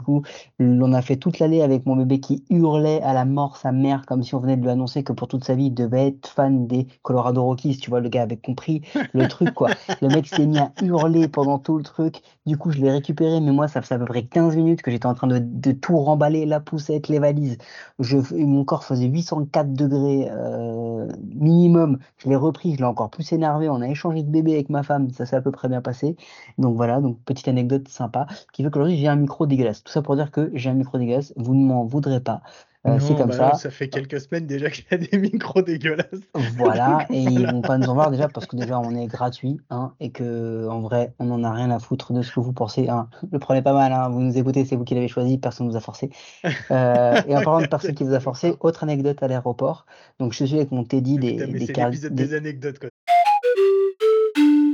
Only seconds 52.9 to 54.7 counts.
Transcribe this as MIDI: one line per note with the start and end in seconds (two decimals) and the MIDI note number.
53.08 53.22 77
53.25 53.37 80
53.43 53.55 71
53.56 53.87 67
54.01 54.26 69
54.36 54.69 62